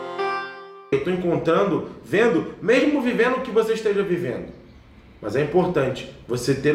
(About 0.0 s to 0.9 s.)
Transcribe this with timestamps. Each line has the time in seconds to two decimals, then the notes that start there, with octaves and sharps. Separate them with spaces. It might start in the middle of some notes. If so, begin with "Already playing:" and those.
Already playing: C3 F3 C4
0.16 G4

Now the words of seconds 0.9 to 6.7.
eu estou encontrando, vendo, mesmo vivendo o que você esteja vivendo. Mas é importante você ter